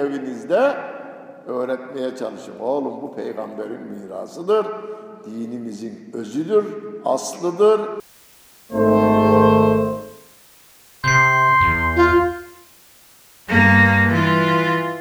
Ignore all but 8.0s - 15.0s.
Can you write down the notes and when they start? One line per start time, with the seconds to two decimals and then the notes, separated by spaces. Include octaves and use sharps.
8.72 G#1 A3 C5
11.04 C3 C6 G6 C7
11.61 E2
11.96 F4
13.48 G2 A#3
14.08 E3 F4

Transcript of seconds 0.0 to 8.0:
evinizde öğretmeye çalışın. Oğlum bu peygamberin mirasıdır. Dinimizin özüdür, aslıdır.